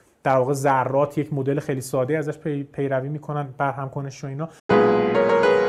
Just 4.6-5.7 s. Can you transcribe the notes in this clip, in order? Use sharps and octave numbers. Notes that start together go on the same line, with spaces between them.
B1 A#2 G#3 G#4 B4
A#4 C#5
A#4 C#5
G#4 B4